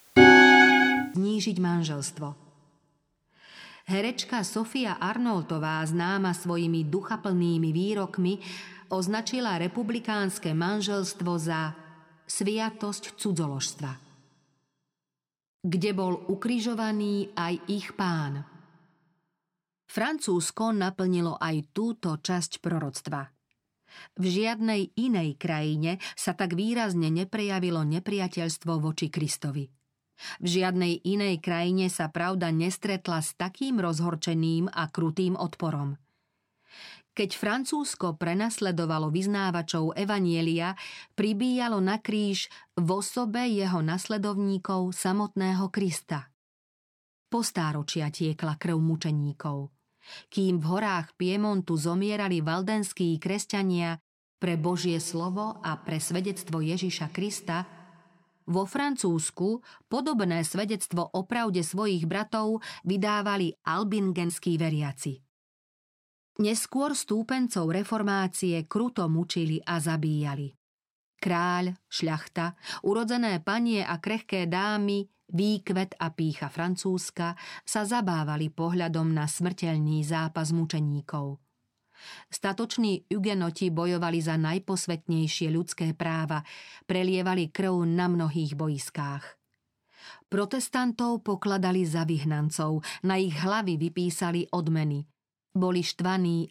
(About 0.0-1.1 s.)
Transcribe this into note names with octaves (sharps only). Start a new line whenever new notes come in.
C4 D4 F#4 F#5 G#5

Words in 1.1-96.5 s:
znížiť manželstvo. Herečka Sofia Arnoldová, známa svojimi duchaplnými výrokmi, označila republikánske manželstvo za sviatosť cudzoložstva. Kde bol ukrižovaný aj ich pán. Francúzsko naplnilo aj túto časť proroctva– v žiadnej inej krajine sa tak výrazne neprejavilo nepriateľstvo voči Kristovi. V žiadnej inej krajine sa pravda nestretla s takým rozhorčeným a krutým odporom. Keď Francúzsko prenasledovalo vyznávačov Evanielia, pribíjalo na kríž v osobe jeho nasledovníkov samotného Krista. Po stáročia tiekla krv mučeníkov– Kým v horách Piemontu zomierali valdenskí kresťania pre Božie slovo a pre svedectvo Ježiša Krista, vo Francúzsku podobné svedectvo o pravde svojich bratov vydávali albingenskí veriaci. Neskôr stúpencov reformácie kruto mučili a zabíjali. Kráľ, šľachta, urodzené panie a krehké dámy, výkvet a pícha Francúzska sa zabávali pohľadom na smrteľný zápas mučeníkov. Statoční ugenoti bojovali za najposvetnejšie ľudské práva, prelievali krv na mnohých boiskách. Protestantov pokladali za vyhnancov, na ich hlavy vypísali odmeny. Boli štvaní